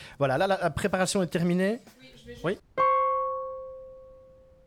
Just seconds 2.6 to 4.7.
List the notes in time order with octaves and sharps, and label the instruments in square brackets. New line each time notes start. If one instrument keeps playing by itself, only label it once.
[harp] C5 C#6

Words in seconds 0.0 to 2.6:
Voilà, là, la, la préparation est terminée. Oui, je vais juste Oui.